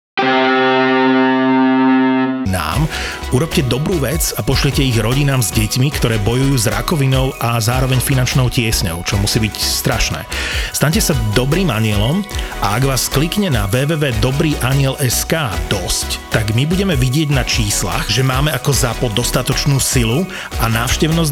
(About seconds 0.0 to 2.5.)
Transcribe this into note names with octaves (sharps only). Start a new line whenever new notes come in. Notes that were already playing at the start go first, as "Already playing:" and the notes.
C4 G4